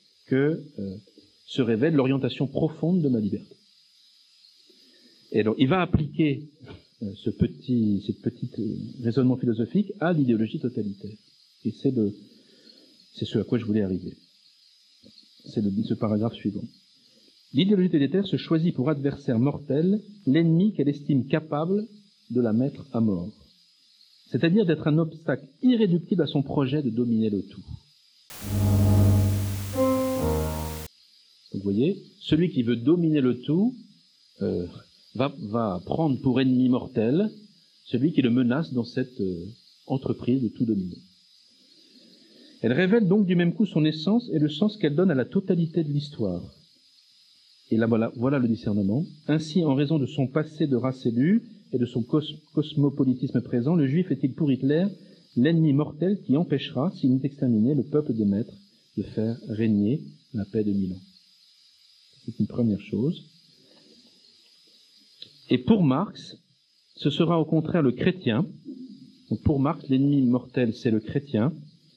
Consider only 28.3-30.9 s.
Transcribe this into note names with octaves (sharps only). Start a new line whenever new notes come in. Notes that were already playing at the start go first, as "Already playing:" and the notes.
G1 C#2
C4
D#2 A#3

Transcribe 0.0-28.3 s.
que euh, se révèle l'orientation profonde de ma liberté. Et donc, il va appliquer euh, ce petit, cette petite euh, raisonnement philosophique à l'idéologie totalitaire. Et c'est le, c'est ce à quoi je voulais arriver c'est ce paragraphe suivant. L'idéologie totalitaire se choisit pour adversaire mortel l'ennemi qu'elle estime capable de la mettre à mort, c'est-à-dire d'être un obstacle irréductible à son projet de dominer le tout.